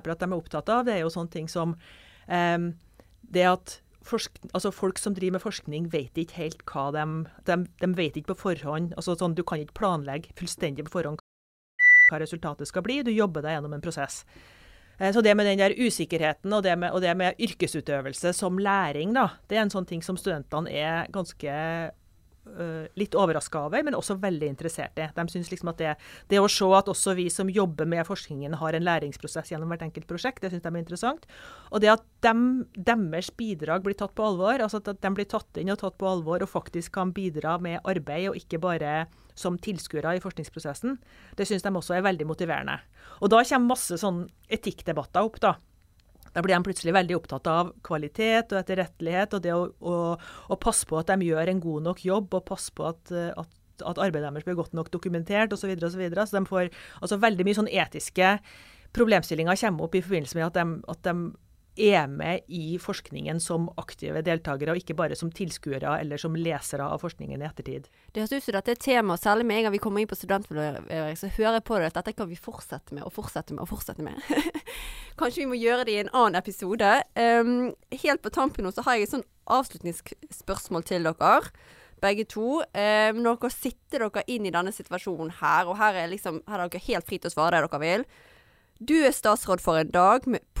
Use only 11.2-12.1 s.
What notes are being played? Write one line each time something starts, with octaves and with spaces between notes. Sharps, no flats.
B6